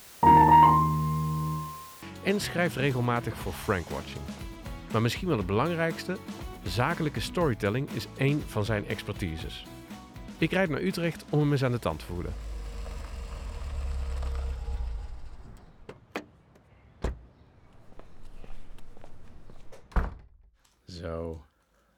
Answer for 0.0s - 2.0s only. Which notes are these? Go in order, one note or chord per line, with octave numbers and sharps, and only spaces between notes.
D#2 D#3 A#5
A5
A#5
C6